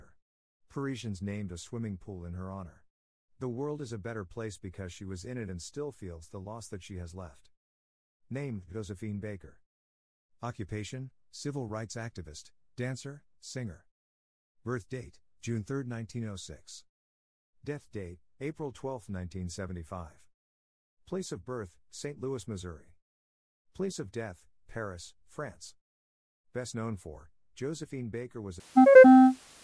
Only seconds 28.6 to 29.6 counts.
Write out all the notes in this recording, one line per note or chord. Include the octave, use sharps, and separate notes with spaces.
C4
C#5
C5
C4